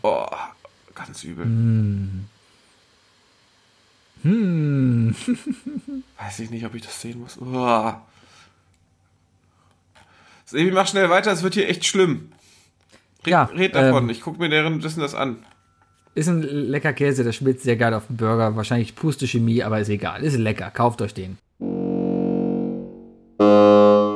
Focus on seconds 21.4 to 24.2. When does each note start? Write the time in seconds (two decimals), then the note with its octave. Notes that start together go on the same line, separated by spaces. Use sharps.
21.61 F#1
23.40 G#2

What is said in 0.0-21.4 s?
Oh, ganz übel. Hm. Weiß ich nicht, ob ich das sehen muss. Oh. Sebi, mach schnell weiter, es wird hier echt schlimm. Red, Ja, red davon, ähm, ich gucke mir währenddessen das an. Ist ein lecker Käse, der schmilzt sehr geil auf dem Burger. Wahrscheinlich puste Chemie, aber ist egal. Ist lecker. Kauft euch den.